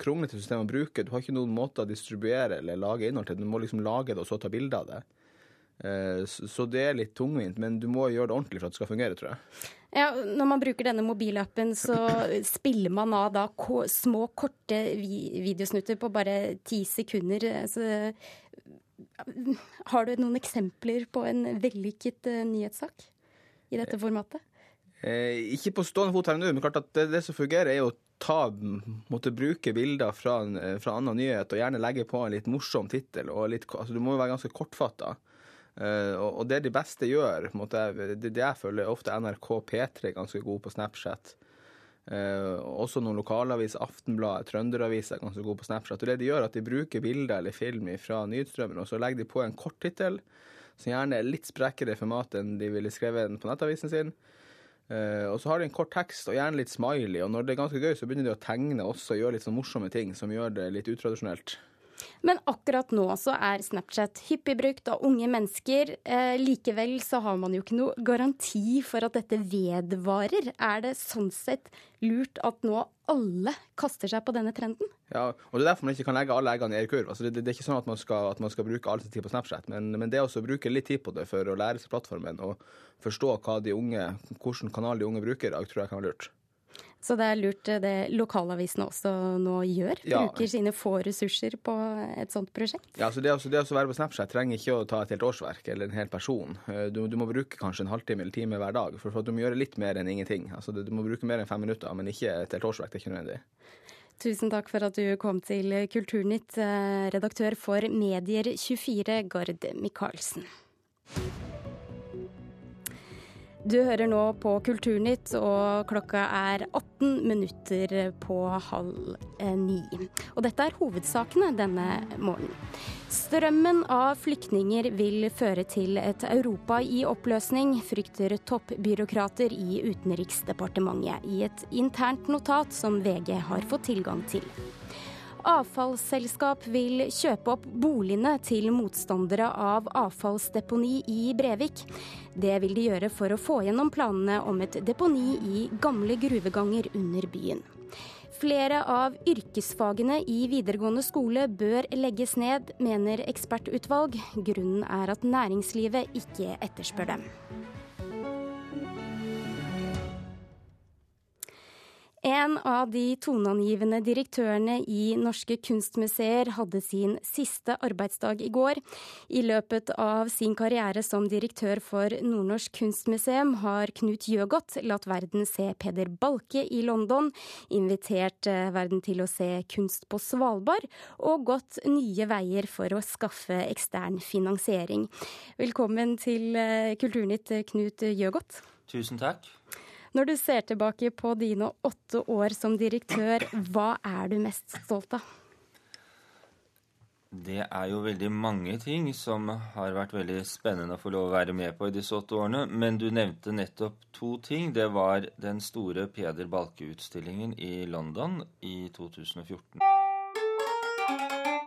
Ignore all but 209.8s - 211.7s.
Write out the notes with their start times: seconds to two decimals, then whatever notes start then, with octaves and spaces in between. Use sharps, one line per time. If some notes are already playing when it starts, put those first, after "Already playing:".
Already playing: G4
210.35 A4
210.59 C#5
210.67 A#4
210.83 A#4
210.98 G4
211.08 C#4
211.19 C#4
211.30 C#4
211.45 D4